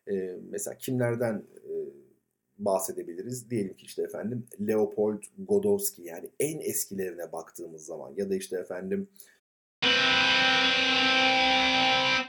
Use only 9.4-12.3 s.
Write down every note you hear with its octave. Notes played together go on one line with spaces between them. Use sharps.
C4 B4